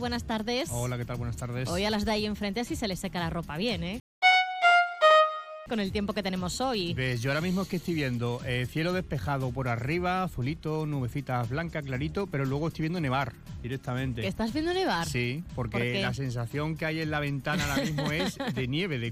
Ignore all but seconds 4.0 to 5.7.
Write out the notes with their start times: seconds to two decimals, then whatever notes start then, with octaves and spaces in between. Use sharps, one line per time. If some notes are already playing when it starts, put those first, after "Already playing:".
4.23 F#5
4.62 F5
5.02 D#5